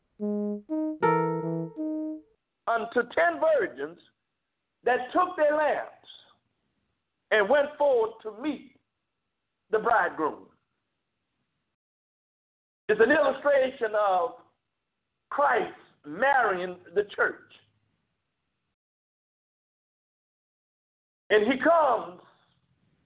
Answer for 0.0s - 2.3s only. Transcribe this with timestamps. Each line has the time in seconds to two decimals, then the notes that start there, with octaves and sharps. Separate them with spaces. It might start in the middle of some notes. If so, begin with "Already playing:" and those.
0.21 G#3
0.70 D#4
1.03 E3 A4 A#4
1.43 E3
1.77 D#4